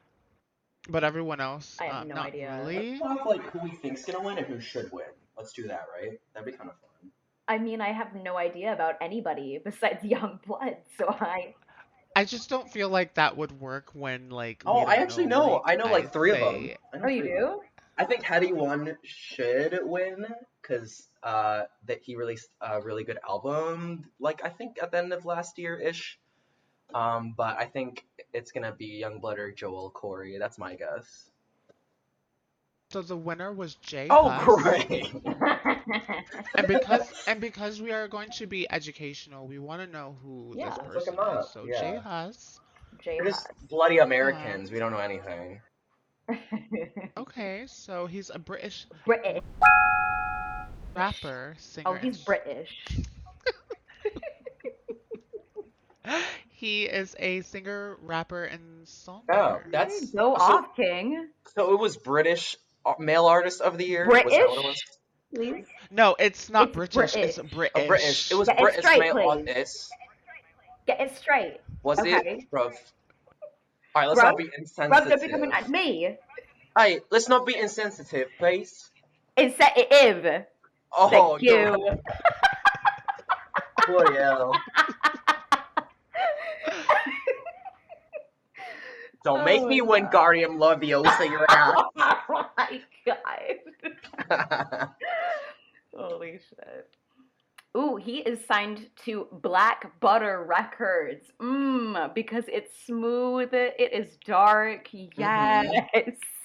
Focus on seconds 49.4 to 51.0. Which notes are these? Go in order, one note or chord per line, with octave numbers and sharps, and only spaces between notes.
F#5 G#5 E6 F6 G#6 D#7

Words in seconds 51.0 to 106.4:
rapper, singer. Oh, he's British. He is a singer, rapper, and songwriter. Oh, that's Go so, off, King. So it was British uh, male artist of the year. Was that what it was? British? Please. No, it's not It's British. It's British. British. Oh, British. It was Yeah, it's British straight, male please. artist. Get it straight. Was Okay. it, bruv? All right, let's Bruv? not be Rob, insensitive. don't be coming at me. Hey, let's not be insensitive, please. Insensitive. Oh, Thank you. no. Bloody hell. Don't make Oh me my win God. Guardian Leviosa your ass. oh my god. Holy shit. Ooh, he is signed to Black Butter Records. Mmm, because it's smooth, it is dark. Mm-hmm. Yes.